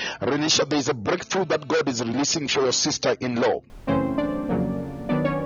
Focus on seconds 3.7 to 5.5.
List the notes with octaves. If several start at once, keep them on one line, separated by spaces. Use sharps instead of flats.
F#2 C#3 E3 A3 C4 C#4 C5
D4 D5
F2 C#3 F#3 A#3
D#3 F#3 B3 D4 D5
C#4 C#5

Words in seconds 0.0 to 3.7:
Renisha, there is a breakthrough that God is releasing for your sister in law.